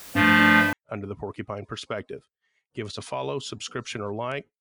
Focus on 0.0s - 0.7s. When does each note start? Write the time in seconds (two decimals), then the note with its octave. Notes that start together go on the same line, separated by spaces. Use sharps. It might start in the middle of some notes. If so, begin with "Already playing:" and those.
0.15 G2 F3 A3
0.39 D4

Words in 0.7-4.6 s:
under the Porcupine Perspective. Give us a follow, subscription, or like.